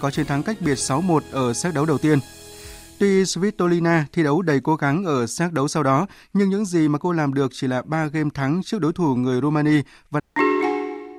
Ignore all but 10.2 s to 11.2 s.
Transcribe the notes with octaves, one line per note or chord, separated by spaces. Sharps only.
D4 E4 F#4 G#4
E4 F4 F#5 G#5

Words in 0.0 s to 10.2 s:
có chiến thắng cách biệt 6-1 ở set đấu đầu tiên. Tuy Svitolina thi đấu đầy cố gắng ở set đấu sau đó, nhưng những gì mà cô làm được chỉ là 3 game thắng trước đối thủ người Romania và